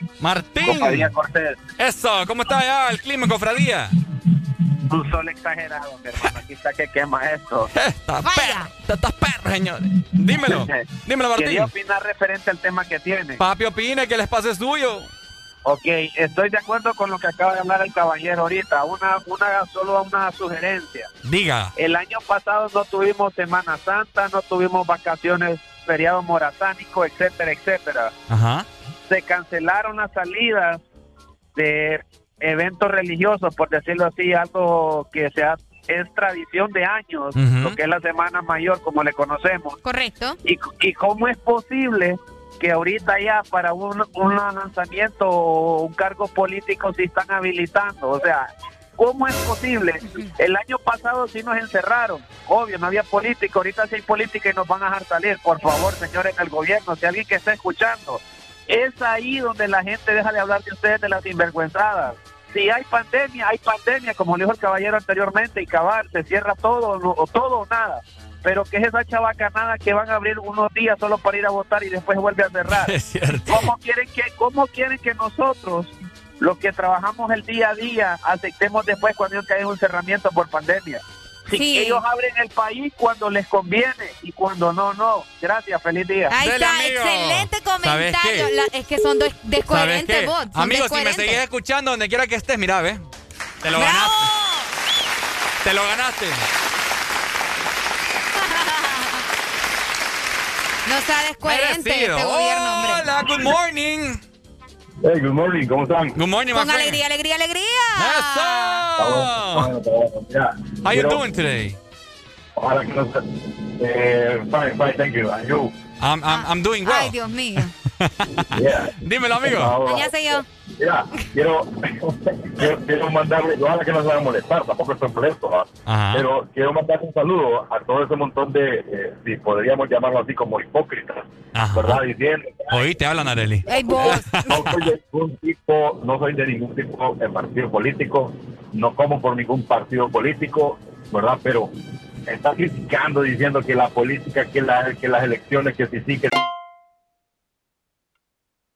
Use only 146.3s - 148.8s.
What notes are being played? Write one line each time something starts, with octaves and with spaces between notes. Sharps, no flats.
F5 C6